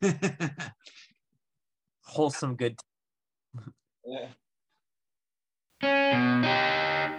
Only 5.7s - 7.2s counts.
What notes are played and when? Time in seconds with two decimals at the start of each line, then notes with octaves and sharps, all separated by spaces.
5.83 C#4
6.12 B2
6.43 D#4 G4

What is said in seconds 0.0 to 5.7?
Wholesome good Yeah.